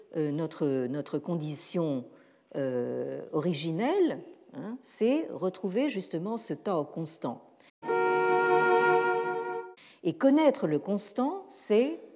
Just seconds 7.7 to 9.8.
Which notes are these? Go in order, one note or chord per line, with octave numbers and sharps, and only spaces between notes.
F#4 A#4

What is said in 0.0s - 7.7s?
notre, notre condition euh, originelle, hein, c'est retrouver justement ce Tao constant.